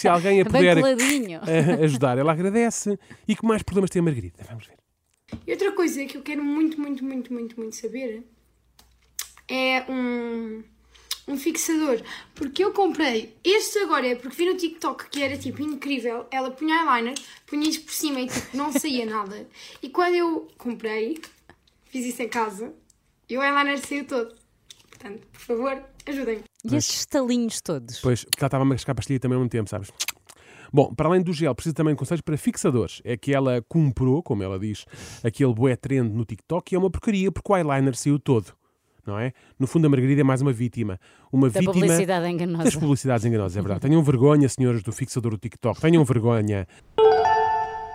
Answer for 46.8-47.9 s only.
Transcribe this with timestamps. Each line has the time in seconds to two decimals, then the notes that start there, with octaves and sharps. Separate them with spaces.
46.98 A4
47.05 G5
47.12 F#5
47.18 F5
47.25 A5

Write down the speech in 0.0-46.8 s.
Se alguém a puder ajudar, ela agradece. E que mais problemas tem a Margarida? Vamos ver. E outra coisa que eu quero muito, muito, muito, muito, muito saber é um, um fixador. Porque eu comprei este agora, é porque vi no TikTok que era tipo incrível. Ela punha eyeliner, punha isto por cima e tipo não saía nada. E quando eu comprei, fiz isso em casa, e o eyeliner saiu todo. Portanto, por favor, ajudem-me. E esses estalinhos todos? Pois, porque ela estava a mascar a pastilha também ao mesmo tempo, sabes? Bom, para além do gel, precisa também de conselhos para fixadores. É que ela comprou, como ela diz, aquele bué trend no TikTok e é uma porcaria porque o eyeliner saiu todo. Não é? No fundo, a Margarida é mais uma vítima. Uma Da vítima publicidade enganosa. das publicidades enganosas, é verdade. Tenham vergonha, senhores do fixador do TikTok. Tenham vergonha.